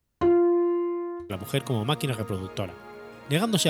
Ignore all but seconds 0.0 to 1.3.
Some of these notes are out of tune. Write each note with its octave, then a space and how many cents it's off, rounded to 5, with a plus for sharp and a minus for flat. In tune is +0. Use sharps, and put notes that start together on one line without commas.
F4 -10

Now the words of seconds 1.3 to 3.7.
la mujer como máquina reproductora, negándose